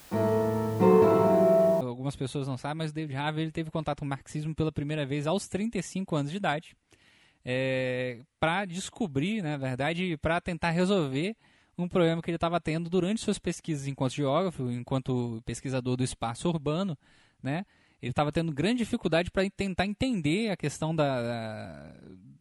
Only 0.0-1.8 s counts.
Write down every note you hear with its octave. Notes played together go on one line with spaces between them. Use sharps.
D#2 A2 A#3
D#3 F#3 A#3 A4 C5
E3 F#3 G3 A#3 E4 F#4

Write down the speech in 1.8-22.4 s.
Algumas pessoas não sabem, mas o David Harvey ele teve contato com o marxismo pela primeira vez aos 35 anos de idade, é, para descobrir, na verdade, para tentar resolver um problema que ele estava tendo durante suas pesquisas enquanto geógrafo, enquanto pesquisador do espaço urbano, né? Ele estava tendo grande dificuldade para tentar entender a questão da,